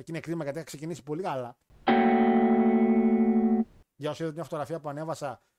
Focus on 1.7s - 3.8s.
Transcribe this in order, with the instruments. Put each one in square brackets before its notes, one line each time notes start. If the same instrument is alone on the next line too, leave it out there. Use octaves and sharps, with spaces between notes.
[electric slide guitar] A3 A#3 F#4 C#5 G5